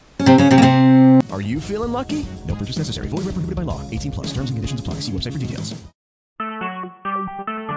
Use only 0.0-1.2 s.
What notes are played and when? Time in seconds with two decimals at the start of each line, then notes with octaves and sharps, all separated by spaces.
0.19 C#4
0.26 C3 C4
0.38 C#3 C#4
0.51 C3 C4
0.58 A#3
0.62 C3 C4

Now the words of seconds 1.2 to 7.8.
Are you feeling lucky? No purchase necessary. Void where prohibited by law. 18 plus. Terms and conditions apply. See website for details.